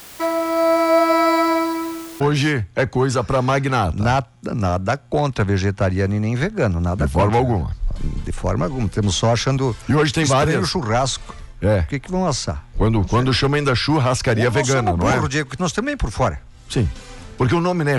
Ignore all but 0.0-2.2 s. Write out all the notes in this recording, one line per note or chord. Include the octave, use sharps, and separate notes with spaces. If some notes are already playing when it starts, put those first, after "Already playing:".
E4 E5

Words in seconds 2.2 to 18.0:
hoje é coisa pra magnata. Nada, nada contra vegetariano e nem vegano, nada De forma contra. alguma. De forma alguma. Temos só achando. E hoje tem o churrasco. É. O que que vão assar? Quando, quando chama ainda churrascaria vegana, não é? burro, Diego, que nós também por fora. Sim. Porque o nome, né?